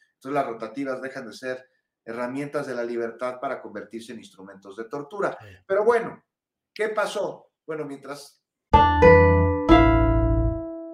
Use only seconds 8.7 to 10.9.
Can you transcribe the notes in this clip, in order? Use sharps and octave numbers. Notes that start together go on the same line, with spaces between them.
E2 D4
F2 E3 G3 B4
E1 A1 E4 F5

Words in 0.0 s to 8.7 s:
entonces las rotativas dejan de ser herramientas de la libertad para convertirse en instrumentos de tortura. Pero bueno, ¿qué pasó? Bueno, mientras